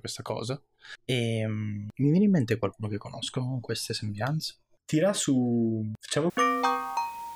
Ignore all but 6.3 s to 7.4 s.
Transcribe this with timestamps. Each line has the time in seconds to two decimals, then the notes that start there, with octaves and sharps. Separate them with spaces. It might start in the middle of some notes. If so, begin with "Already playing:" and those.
6.37 C4 B4 D6 A#6 D7
6.63 G5 A#5 C#6 D#6 G6
6.97 A#5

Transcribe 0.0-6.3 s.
a questa cosa. E mm, mi viene in mente qualcuno che conosco con queste sembianze. Tira su, facciamo